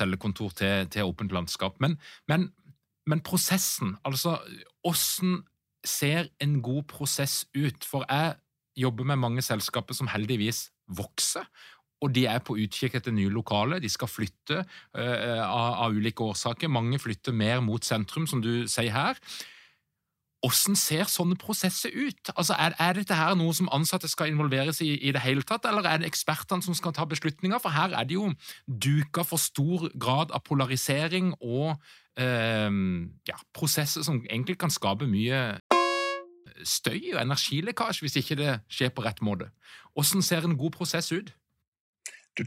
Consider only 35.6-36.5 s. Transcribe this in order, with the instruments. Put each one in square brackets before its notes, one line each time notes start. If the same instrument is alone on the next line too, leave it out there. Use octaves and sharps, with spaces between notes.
[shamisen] F4 [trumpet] C#5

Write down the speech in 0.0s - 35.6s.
cellekontor til, til åpent landskap. Men, men, men prosessen, altså åssen ser en god prosess ut? For jeg jobber med mange selskaper som heldigvis vokser. Og de er på utkikk etter nye lokaler. De skal flytte uh, av, av, ulike årsaker. Mange flytter mer mot sentrum, som du sier her. Hvordan ser sånne prosesser ut? Altså, er, er, dette her noe som ansatte skal involveres i i det hele tatt, eller er det ekspertene som skal ta beslutninger? For her er det jo duka for stor grad av polarisering og eh, ja, prosesser som egentlig kan skape mye